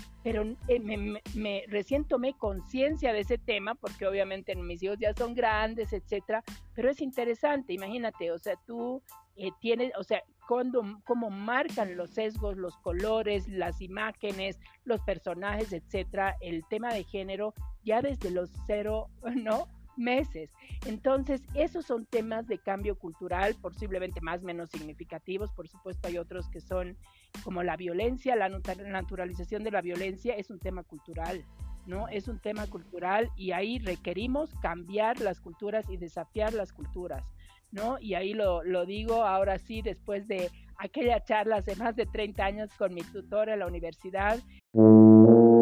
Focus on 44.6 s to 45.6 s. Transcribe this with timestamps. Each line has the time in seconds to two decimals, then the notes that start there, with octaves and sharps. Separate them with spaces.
44.76 A2
45.24 A#2